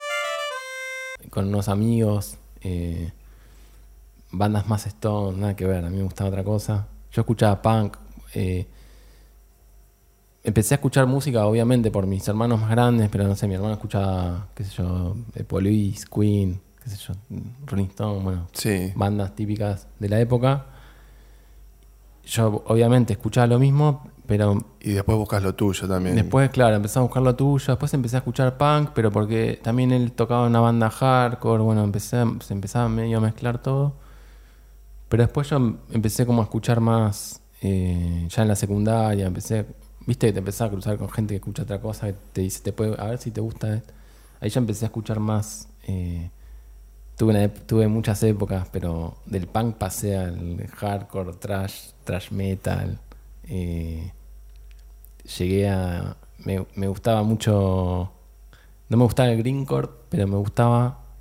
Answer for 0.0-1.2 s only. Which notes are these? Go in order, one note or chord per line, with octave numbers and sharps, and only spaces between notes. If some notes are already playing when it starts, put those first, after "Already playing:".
Already playing: D5
F5
E5
D5
C5